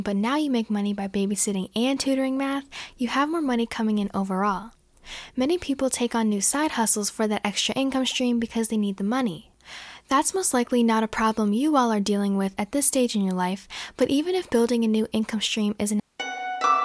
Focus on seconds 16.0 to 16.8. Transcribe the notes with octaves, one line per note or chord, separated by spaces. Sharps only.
F#5
E5 D6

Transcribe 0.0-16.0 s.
but now you make money by babysitting and tutoring math, you have more money coming in overall. Many people take on new side hustles for that extra income stream because they need the money. That's most likely not a problem you all are dealing with at this stage in your life, but even if building a new income stream isn't